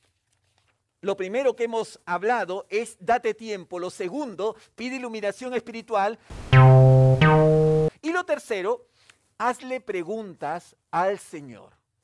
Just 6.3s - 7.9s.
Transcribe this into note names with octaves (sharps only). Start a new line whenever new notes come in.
C3
D#3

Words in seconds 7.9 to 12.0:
Y lo tercero, hazle preguntas al Señor.